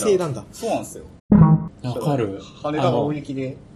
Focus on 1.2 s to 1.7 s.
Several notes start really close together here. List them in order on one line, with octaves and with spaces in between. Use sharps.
G#3 G3 E3 D#3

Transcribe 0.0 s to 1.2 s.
快晴なんだそうなんですよ。